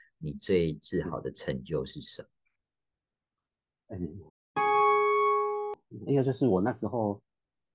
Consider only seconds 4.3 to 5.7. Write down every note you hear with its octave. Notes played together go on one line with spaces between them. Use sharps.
G#4 C#6